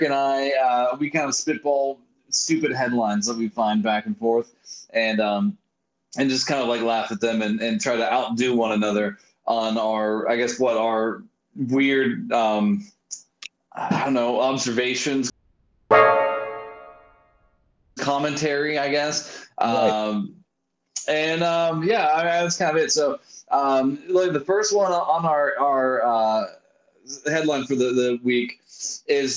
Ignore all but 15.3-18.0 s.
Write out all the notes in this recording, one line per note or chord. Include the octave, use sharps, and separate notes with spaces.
A4 C#5 D#5 F5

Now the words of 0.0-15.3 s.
and I uh, we kind of spitball stupid headlines that we find back and forth, and um, and just kind of like laugh at them and, and try to outdo one another on our I guess what our weird um, I don't know observations